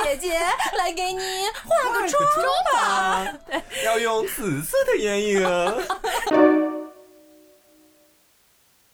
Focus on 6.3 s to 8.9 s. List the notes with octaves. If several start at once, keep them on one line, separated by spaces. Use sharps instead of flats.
D#4 F#4 D5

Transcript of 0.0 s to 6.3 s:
姐姐来给你化个妆吧。要用紫色的眼影啊。